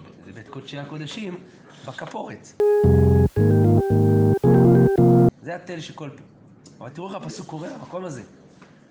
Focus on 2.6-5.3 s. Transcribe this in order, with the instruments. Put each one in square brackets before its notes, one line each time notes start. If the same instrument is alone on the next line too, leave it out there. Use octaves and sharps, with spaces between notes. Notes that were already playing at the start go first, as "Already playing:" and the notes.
Already playing: [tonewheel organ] G#4
F2 C3 G3
G#2 D#3 A#3 G#4
G4
F4
G4
G#2 D#3 A#3
C3 F3 A#3 G#4
G4
F4
G4
C3 F3 A#3 F4